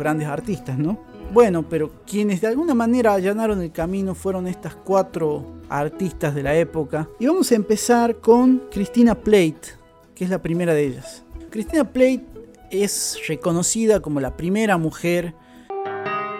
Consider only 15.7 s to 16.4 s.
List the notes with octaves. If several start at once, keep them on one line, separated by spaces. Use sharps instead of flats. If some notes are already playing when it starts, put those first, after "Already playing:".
Already playing: G4
G#2
G#3